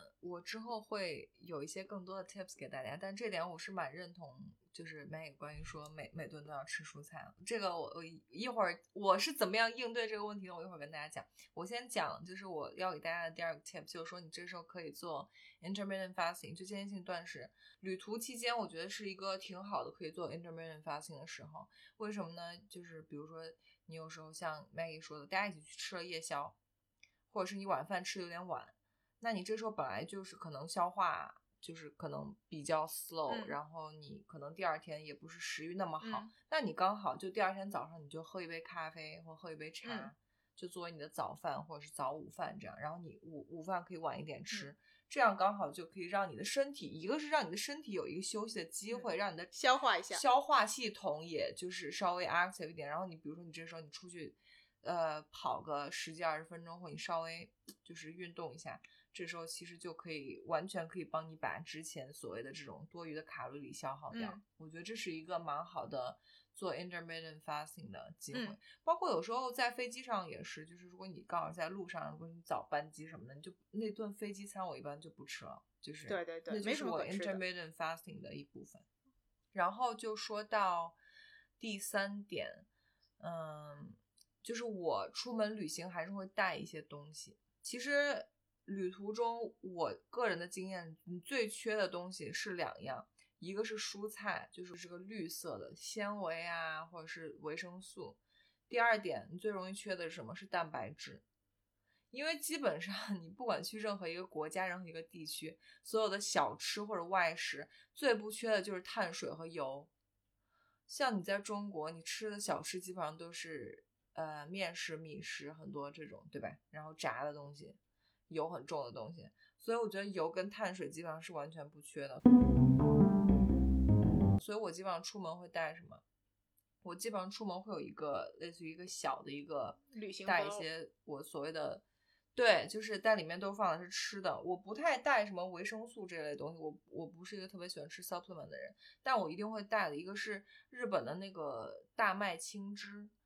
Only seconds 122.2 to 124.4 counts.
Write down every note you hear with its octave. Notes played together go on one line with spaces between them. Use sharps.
B3
C2
C3
D2
G3
B1
C2
G#2
E1
G2